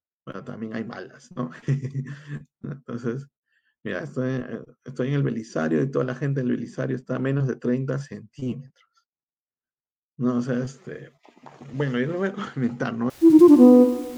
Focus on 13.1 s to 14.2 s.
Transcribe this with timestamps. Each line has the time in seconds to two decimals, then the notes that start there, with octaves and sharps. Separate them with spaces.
13.22 E4
13.31 D#4
13.40 F4
13.49 D4
13.58 B3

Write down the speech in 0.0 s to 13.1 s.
pero también hay malas, ¿no? Entonces, mira, estoy, estoy, en el Belisario y toda la gente del Belisario está a menos de 30 centímetros. No, o sea, este, bueno, yo lo voy a comentar, ¿no?